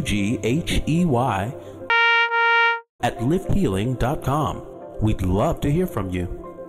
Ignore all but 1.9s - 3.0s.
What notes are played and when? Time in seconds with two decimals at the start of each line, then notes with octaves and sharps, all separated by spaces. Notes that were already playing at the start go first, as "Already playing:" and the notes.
Already playing: A#4
2.30 A#4